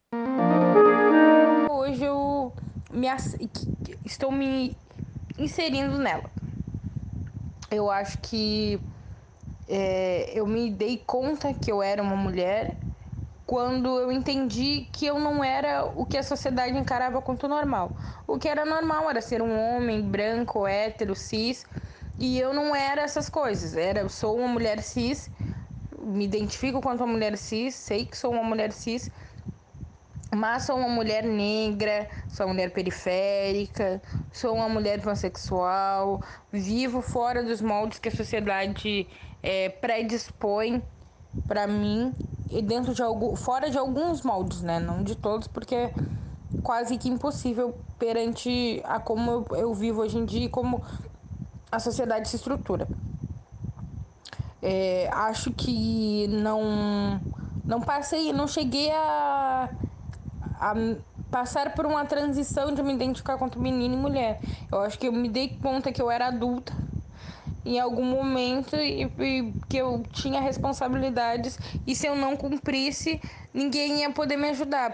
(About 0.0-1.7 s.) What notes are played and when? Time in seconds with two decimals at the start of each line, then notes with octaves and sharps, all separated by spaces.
0.13 A#3
0.26 C4
0.37 F3 A#3 D4
0.50 D#4
0.61 A#3 D4
0.74 G#4
0.85 A#3 D4
1.10 D#4
1.46 D#4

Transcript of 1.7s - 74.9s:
hoje eu me, estou me inserindo nela. Eu acho que é, eu me dei conta que eu era uma mulher quando eu entendi que eu não era o que a sociedade encarava quanto normal. O que era normal era ser um homem branco, hétero, cis, e eu não era essas coisas. Era, eu sou uma mulher cis, me identifico quanto uma mulher cis, sei que sou uma mulher cis, mas sou uma mulher negra, sou uma mulher periférica, sou uma mulher pansexual, vivo fora dos moldes que a sociedade é, predispõe para mim e dentro de algo, fora de alguns moldes, né? Não de todos, porque é quase que impossível perante a como eu, vivo hoje em dia e como a sociedade se estrutura. É, acho que não não passei, não cheguei a, a passar por uma transição de me identificar quanto menina e mulher. Eu acho que eu me dei conta que eu era adulta em algum momento e, e, que eu tinha responsabilidades e se eu não cumprisse, ninguém ia poder me ajudar.